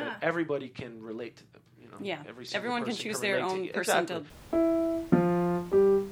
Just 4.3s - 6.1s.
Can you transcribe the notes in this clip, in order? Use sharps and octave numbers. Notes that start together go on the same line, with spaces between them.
E4
F3 F4
G3 G4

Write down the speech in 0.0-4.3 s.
that Yeah. everybody can relate to them. You know, Yeah, Every everyone can person choose their relate to own person Exactly.